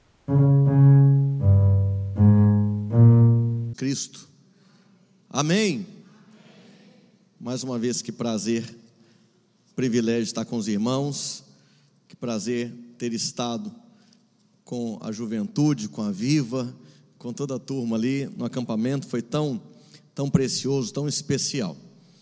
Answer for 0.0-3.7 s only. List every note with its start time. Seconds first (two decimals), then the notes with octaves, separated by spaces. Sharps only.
0.28 C#3
0.66 C#3
1.41 G2
2.17 G#2
2.91 A#2